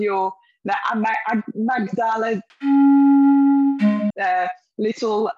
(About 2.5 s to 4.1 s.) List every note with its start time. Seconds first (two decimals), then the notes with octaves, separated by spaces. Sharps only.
2.62 C#4
3.80 G#3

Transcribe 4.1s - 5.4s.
uh, little